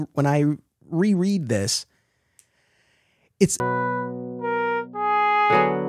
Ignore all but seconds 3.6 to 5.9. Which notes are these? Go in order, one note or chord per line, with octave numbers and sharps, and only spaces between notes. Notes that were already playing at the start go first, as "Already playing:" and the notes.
Already playing: B2 F#3 B3 B4
A#4
G#4
D3 F#3 B3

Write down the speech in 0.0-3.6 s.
when I reread this, it's